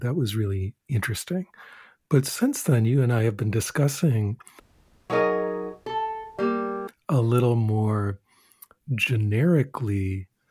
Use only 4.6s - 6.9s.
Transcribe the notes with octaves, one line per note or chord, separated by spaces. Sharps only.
F#3 D#4 G#4 A#4 D#5
A4
G3 A#3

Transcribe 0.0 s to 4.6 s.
That was really interesting. But since then, you and I have been discussing